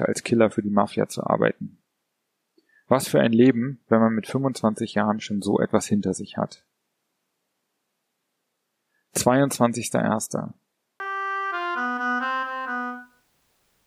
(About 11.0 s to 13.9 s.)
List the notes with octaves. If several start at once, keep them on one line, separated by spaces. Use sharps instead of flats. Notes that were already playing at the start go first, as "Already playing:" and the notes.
Already playing: G4
F4
B3
B3
C4
C4
B3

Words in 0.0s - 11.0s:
als Killer für die Mafia zu arbeiten. Was für ein Leben, wenn man mit 25 Jahren schon so etwas hinter sich hat. 22.01.